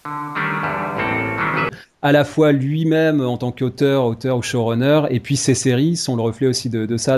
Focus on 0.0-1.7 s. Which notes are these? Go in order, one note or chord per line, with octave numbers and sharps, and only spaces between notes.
D3
D#3 G3 A3 C#4 D4
E2 G#2 D3 G3
A1 A2 A#3 C4 A4
D#3 E3 F#3 G3 C#4 D4
G#1 C#3 F#3 B4 E5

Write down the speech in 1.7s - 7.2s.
que à la fois lui-même en tant qu'auteur, auteur ou showrunner, et puis ses séries sont le reflet aussi de, de ça.